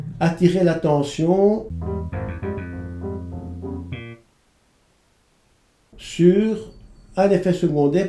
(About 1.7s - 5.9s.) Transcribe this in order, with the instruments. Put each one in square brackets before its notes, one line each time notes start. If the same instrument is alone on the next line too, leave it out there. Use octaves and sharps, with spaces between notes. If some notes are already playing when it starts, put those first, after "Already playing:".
Already playing: [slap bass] E2
[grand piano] G#2 G3
[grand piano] G#1 [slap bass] F2
[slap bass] E2
[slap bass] F2 [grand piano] G#2 G3
[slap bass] F2
[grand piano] G#1
G#2 G3
E1
E2 C#3 G3
[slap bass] A#2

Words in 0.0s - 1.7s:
attirer l'attention